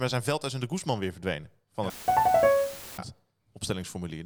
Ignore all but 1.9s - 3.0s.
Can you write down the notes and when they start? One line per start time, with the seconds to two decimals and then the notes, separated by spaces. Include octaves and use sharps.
2.08 F#5
2.17 A5
2.25 F#5
2.34 E5
2.43 C#5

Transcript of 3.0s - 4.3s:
het opstellingsformulier.